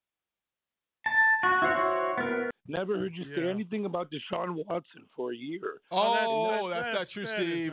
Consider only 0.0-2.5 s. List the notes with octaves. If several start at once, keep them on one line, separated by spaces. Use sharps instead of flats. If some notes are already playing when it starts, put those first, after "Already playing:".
A5
F#4
E4 F#4 C5 C#5
B3 A#4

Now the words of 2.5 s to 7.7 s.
Never heard you say anything about Deshaun Watson for a year. Oh, oh that's Oh, not- that's, that's- not true, that is Steve.